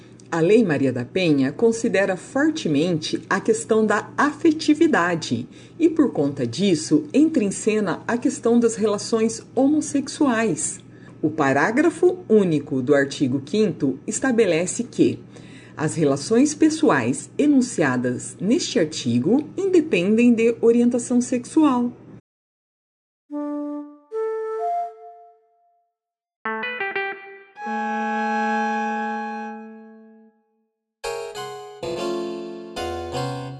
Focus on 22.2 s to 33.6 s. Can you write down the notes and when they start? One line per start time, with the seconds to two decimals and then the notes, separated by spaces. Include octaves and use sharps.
23.31 D4
24.12 A4
24.60 F5
26.45 A3
26.63 B4
26.80 G4
26.96 G4
27.59 A3 G#5
31.04 G#4 A#4 C#5 E5 G5 G#5
31.35 G#4 F#5 C6
31.83 B1 E3 F3
31.96 F3 A3 C#4 F4
32.76 E2 F4 D#5 F5 F#5
33.12 C3 B3 C#4 C5